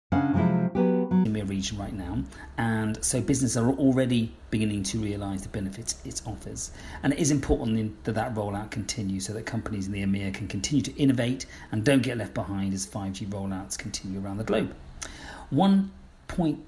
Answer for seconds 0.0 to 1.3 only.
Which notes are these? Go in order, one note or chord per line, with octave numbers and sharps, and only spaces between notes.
C#3 C#4 D4 D#5 F5 F#5
C3 F3 F#3 G#3 E4
F#3 B3 G4
F#3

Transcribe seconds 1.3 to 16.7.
EMEA region right now, and so businesses are already beginning to realise the benefits it offers. And it is important that that rollout continues so that companies in the EMEA can continue to innovate and don't get left behind as 5G rollouts continue around the globe. One point